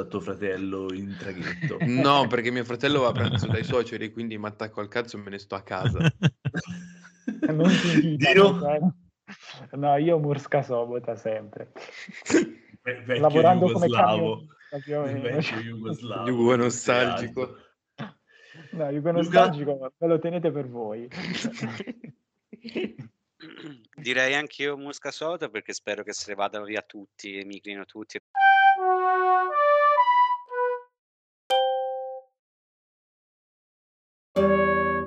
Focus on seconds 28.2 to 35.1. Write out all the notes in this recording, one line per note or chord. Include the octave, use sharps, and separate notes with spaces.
G5
F#4
D5
B5
B4
C5 G5 G7
E2 G3 C#5 D5